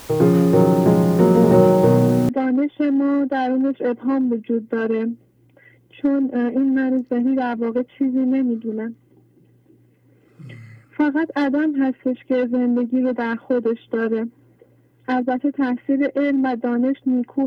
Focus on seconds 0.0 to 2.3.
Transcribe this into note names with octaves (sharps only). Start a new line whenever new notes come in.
D#3
C#3 F3
D#3 F#3
F3 G#3
F#3 A#3
A#3
G#3
D#3 F#3
B2 D#3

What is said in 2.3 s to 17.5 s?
دانش ما درونش ابهام وجود داره. چون این من ذهنی در واقع چیزی نمی‌دونم فقط عدم هستش که زندگی رو در خودش داره. البته تحصیل علم و دانش نیکو